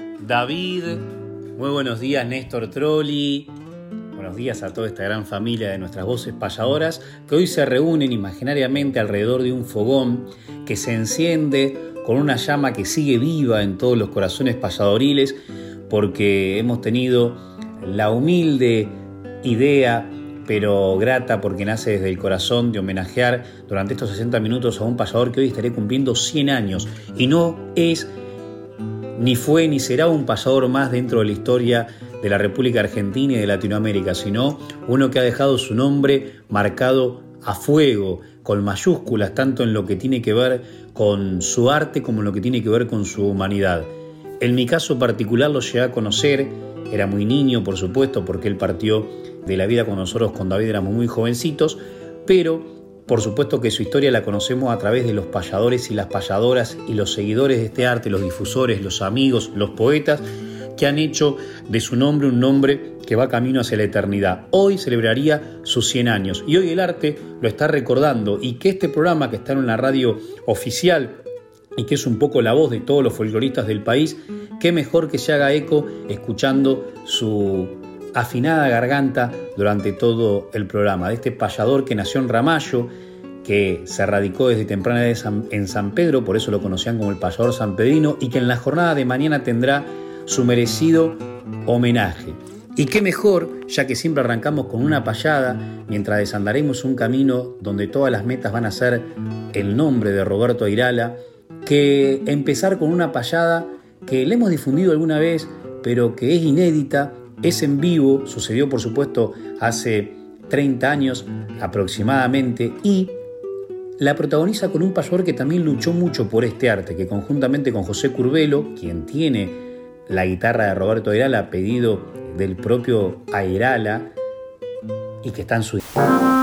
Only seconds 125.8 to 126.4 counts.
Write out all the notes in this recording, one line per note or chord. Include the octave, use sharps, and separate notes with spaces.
A#1 A#2 C#3 G3
C4
C4